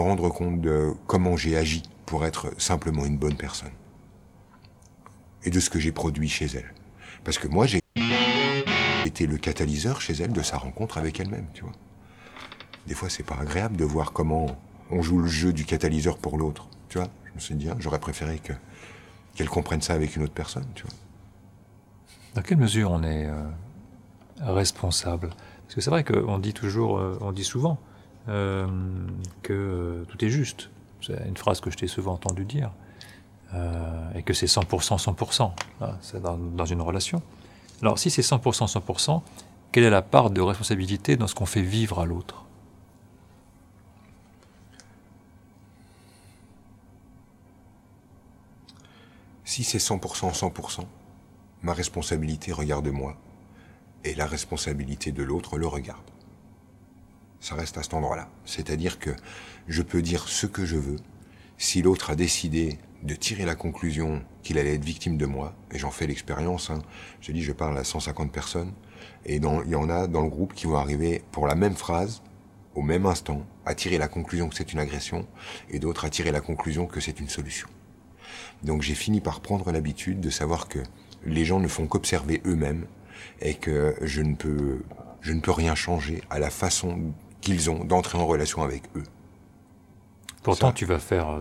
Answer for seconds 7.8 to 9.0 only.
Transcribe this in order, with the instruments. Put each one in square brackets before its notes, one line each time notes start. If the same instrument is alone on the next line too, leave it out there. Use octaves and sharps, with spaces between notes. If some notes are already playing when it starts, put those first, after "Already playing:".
[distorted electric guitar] A#3 F4
[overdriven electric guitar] B2 B3 [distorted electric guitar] A#3 B4
[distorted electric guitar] G#4 C#5
[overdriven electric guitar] G#3 F#4 [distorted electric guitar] A3 F4